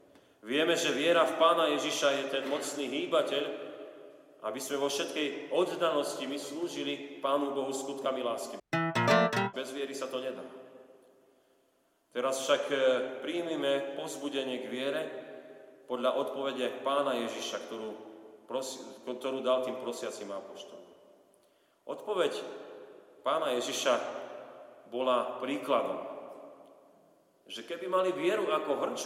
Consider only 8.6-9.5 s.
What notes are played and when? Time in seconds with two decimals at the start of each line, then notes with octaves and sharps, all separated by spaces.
8.73 E3
8.95 A#2 F3
9.08 F3 A3 A#3 D5
9.33 A#2 G3